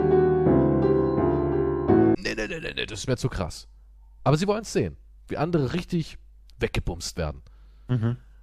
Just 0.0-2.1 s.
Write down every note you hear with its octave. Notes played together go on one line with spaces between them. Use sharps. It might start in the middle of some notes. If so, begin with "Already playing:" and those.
Already playing: D#2 D3 G3 F#4 G4
F#4
D2 C#3 E3 G#3 C4
G4
D2 C#3 F3
G4
A1 A2 E3 A3 F#4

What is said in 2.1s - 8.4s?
Nee, nee, nee, nee, nee, das ist mir zu krass. Aber sie wollen es sehen. Wie andere richtig weggebumst werden. Mhm.